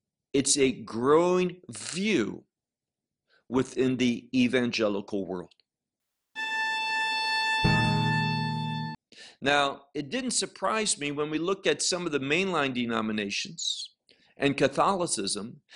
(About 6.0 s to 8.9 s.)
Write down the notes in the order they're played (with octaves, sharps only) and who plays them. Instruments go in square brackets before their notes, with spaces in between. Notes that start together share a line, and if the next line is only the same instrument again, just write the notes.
[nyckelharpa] A5
[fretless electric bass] A#2 D#3 G#3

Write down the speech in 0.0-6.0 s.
it's a growing view within the evangelical world.